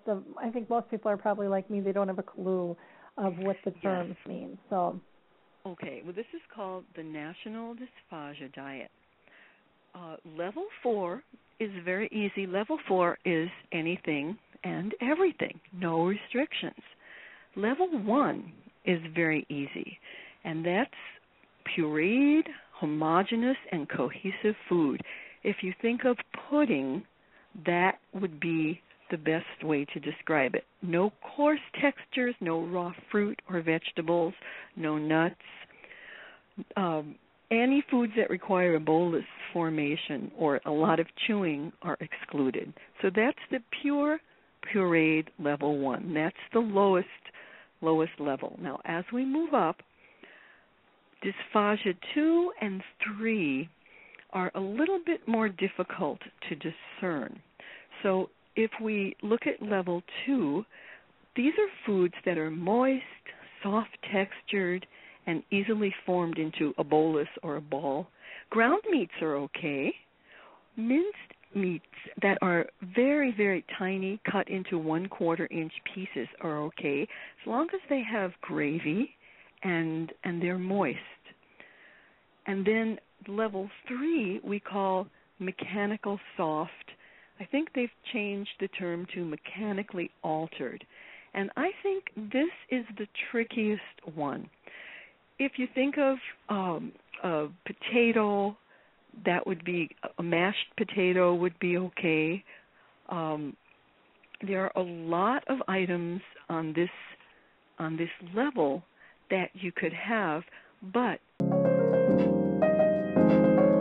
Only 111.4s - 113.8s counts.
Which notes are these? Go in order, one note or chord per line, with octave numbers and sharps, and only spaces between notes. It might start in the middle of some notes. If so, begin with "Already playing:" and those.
Already playing: C#3 F3 G#3 C#4 C5
C#5
C5
A#4
C5
F2 D#3 G3 A#3 C#4
D#5
D#5
F2 D#3 G#3 C4 C5
C5
C5
C#5